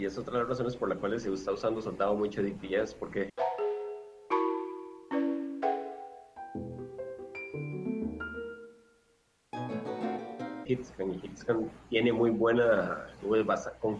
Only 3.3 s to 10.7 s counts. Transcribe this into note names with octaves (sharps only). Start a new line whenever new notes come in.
B4 C5 E5 F#5 A5 A#5
G#4
E4 F#4 A#4 A5 B5 C#6
C#4 E4 B4 D5
G#4 A4 B4 E5 F#5 G5
G5
E1
G4
C5
G4
D7
D3
F#3
A3
D#2
F6
A#4
B2 D#4 G#5
G#2 E3 A3 C#5
A2 D#4 F#4 A4 B4
A3 A#3 C4 D4 F4 F#4
G4
C4 D#4 F5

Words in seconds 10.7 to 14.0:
Hitscan, y Hitscan tiene muy buena, con